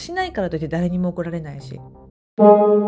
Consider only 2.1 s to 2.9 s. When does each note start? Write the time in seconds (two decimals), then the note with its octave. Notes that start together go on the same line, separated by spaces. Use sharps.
2.39 G#3 G#4